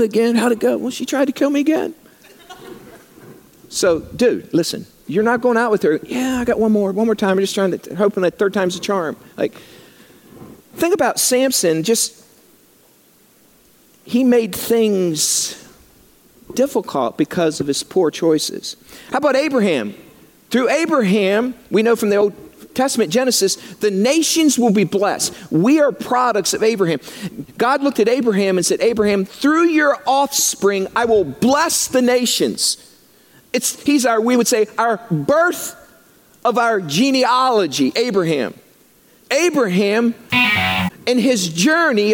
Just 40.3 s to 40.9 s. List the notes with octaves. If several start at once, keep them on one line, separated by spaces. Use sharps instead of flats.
B3
G#3
F#2